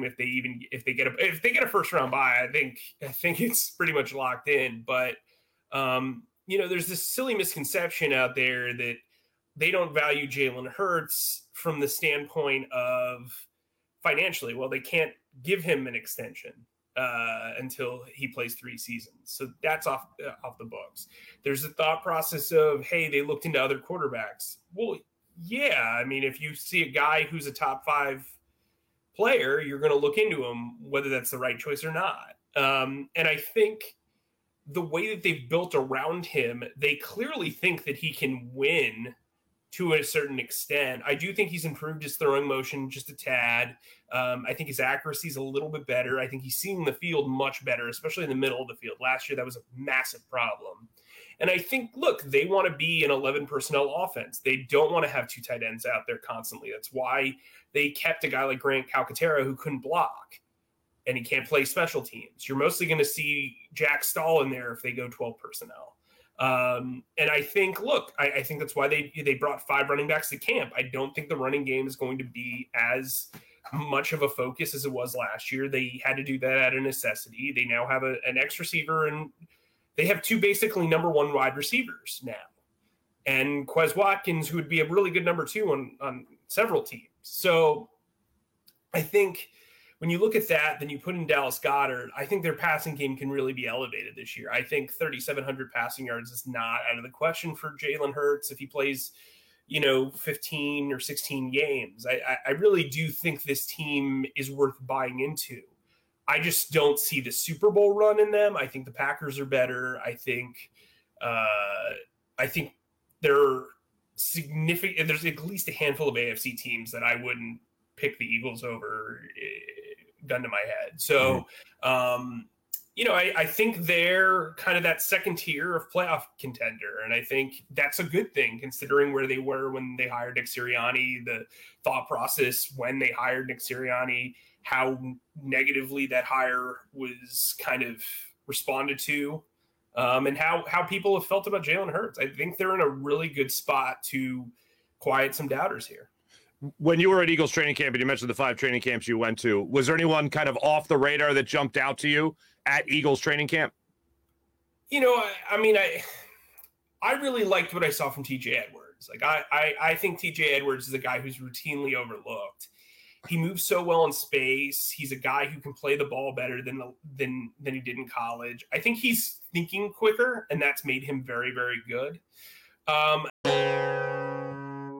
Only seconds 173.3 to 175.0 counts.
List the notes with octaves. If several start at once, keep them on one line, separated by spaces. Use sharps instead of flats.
C#3 B4 C5 G5